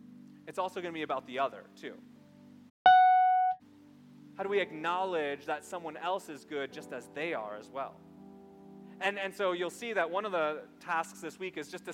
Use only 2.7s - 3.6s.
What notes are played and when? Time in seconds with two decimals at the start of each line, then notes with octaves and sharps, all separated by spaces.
2.86 F#5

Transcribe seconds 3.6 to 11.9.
How do we acknowledge that someone else is good just as they are as well? And, and so you'll see that one of the tasks this week is just to